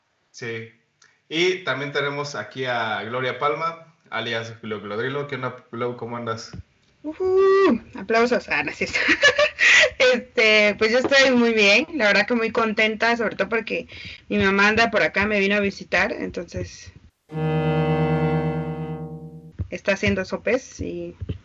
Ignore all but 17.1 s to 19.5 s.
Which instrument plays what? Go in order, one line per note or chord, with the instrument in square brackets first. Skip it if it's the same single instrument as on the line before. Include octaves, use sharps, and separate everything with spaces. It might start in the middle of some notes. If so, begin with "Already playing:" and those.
[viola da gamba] E2 D#3